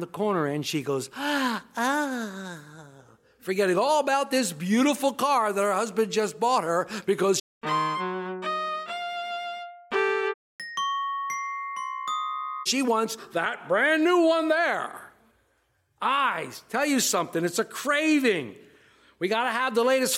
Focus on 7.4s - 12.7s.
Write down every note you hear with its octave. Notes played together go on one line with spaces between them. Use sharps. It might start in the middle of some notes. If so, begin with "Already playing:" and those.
D#3 C6
F#3
D#5
F5
G4 A4
A#6
C#6
C7
C6
D#6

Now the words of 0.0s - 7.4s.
the corner and she goes, ah, ah forgetting all about this beautiful car that her husband just bought her because